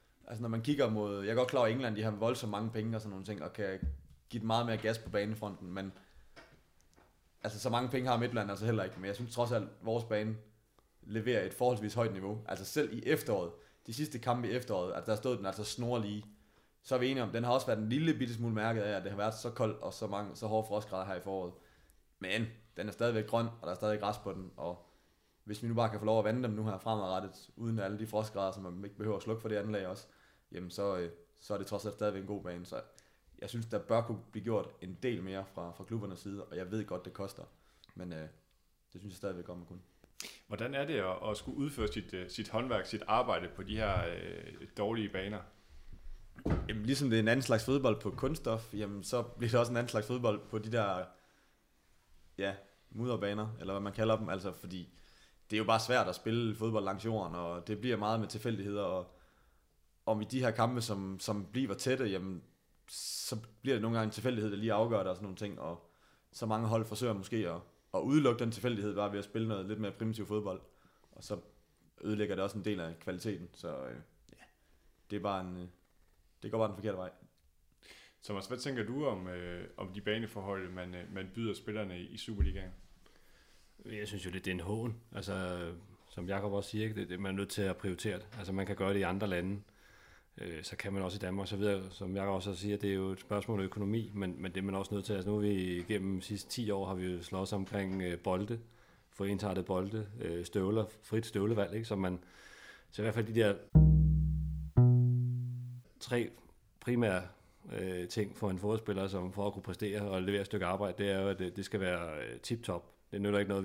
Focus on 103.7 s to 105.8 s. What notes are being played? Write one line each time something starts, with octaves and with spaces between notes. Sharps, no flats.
C2 D#3
B2